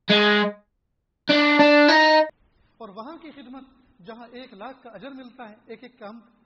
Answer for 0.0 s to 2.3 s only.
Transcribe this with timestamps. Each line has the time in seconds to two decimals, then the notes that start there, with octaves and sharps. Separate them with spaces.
0.10 G#3
1.29 D4
1.59 D4
1.89 D#4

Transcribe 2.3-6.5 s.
اور وہاں کی خدمت جہاں ایک لاکھ کا اجر ملتا ہے، ایک ایک کام،